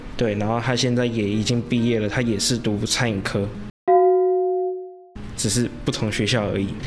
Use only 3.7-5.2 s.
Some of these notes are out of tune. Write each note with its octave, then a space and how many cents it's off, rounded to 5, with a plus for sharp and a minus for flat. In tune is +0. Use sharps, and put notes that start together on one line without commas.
F#4 +0 F5 +5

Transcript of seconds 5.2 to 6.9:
只是不同学校而已。